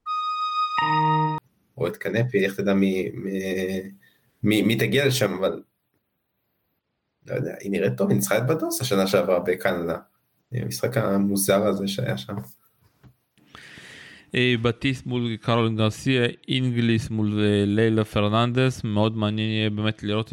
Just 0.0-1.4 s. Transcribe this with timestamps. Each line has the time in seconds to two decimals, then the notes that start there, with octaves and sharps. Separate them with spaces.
0.06 D#6
0.78 D#3 A#5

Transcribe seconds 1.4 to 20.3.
או את קנפי איך תדע מי תגיע לשם אבל לא יודע, היא נראית טוב, היא ניצחה את בדוס השנה שעברה בקנדה. המשחק המוזר הזה שהיה שם. אה, בטיס מול קרול גרסיה, אינגליס מול אה, לילה פרננדס, מאוד מעניין יהיה באמת לראות